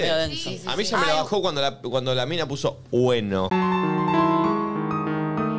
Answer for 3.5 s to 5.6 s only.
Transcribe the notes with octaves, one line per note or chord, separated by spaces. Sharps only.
F#3 A5
C6
A5
D#3
C6
A5
E4 C6
G#3 C#6
D#3
D#6
D#3
A3 D#6